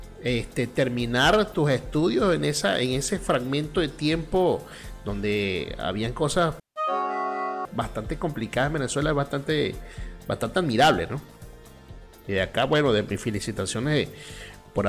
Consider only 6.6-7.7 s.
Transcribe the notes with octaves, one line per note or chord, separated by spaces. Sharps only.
D#5
G#3 C#4 F#4 C#5
E5
E5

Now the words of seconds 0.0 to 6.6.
este, terminar tus estudios en, esa, en ese fragmento de tiempo donde habían cosas